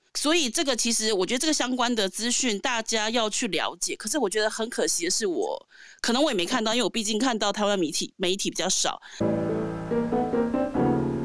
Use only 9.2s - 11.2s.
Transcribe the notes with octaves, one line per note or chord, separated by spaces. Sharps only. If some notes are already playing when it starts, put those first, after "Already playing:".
Already playing: A1 A2 E3 G3
A3
A#3
A3 B3
A#3 C4
C4 D4
D#2 C#3 F3 A3 B3 C#4